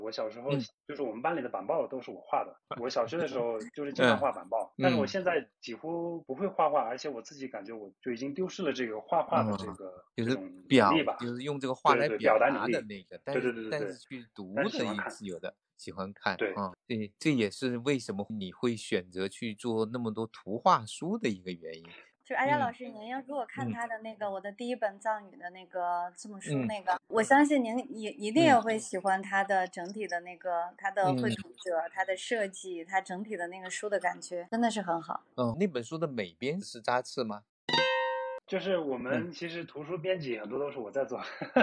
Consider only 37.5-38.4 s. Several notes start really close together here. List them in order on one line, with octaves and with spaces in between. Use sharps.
B5 A#5 C5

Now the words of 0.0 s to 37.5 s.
我小时候就是我们班里的板报都是我画的。我小学的时候就是经常画板报，但是我现在几乎不会画画，而且我自己感觉我就。已经丢失了这个画画的这个就是表吧，就是用这个画来表达的那个，对对对对，但是去读的也是有的，喜欢看，对啊，对，这也是为什么你会选择去做那么多图画书的一个原因。就阿佳老师，您要如果看他的那个我的第一本藏语的那个字母书，那个我相信您也一定也会喜欢他的整体的那个他的绘图者、他的设计、他整体的那个书的感觉，真的是很好。嗯，那本书的美编是扎刺吗？